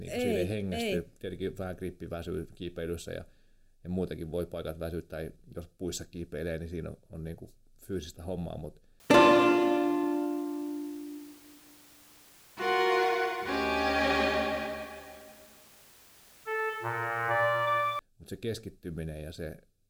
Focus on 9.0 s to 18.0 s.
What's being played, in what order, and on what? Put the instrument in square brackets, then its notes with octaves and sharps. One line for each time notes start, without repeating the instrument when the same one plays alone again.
[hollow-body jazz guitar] D4 F4
[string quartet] F4 F#4 A#4 F#5
D2 C#4 G4 D#5
[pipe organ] A4
A#2
D5
D6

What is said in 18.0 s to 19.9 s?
mutta se keskittyminen ja se